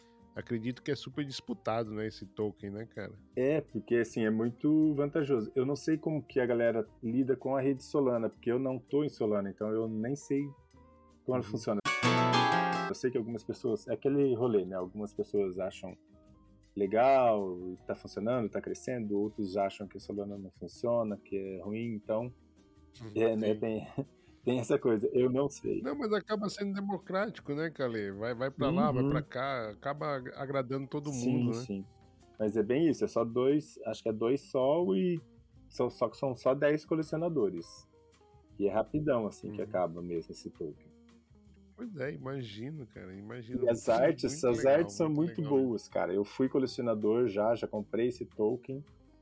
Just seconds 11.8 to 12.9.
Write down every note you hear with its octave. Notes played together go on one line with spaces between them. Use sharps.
F#4 C#5 D5 F#5
B2 F3 F#3 E4 F#4 A4
E5
C#4 E4 G4 G#4 G#5 C6
F3
C5 E5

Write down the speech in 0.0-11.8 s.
acredito que é super disputado, né, esse token, né, cara? É, porque assim, é muito vantajoso. Eu não sei como que a galera lida com a rede Solana, porque eu não tô em Solana, então eu nem sei como ela uhum. funciona.